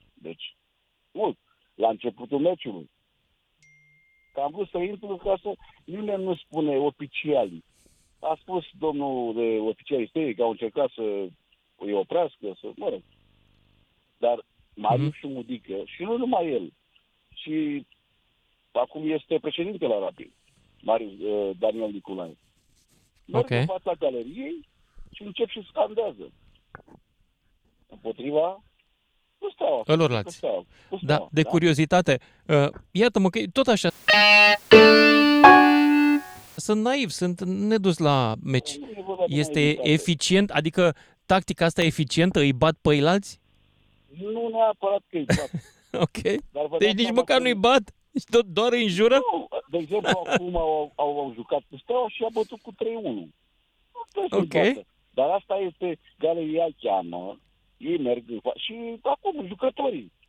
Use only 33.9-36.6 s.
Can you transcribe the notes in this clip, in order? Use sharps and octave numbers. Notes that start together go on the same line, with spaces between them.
D#5 G#5
A3 D4
F#4 G#5 C#6